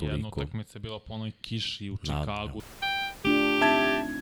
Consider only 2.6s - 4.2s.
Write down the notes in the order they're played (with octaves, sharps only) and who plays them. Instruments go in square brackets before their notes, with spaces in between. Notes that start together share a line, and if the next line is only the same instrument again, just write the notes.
[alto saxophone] G5
[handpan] A3 D4 F4 [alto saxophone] G4
[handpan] C4 D#4 [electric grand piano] E5 A5 G#6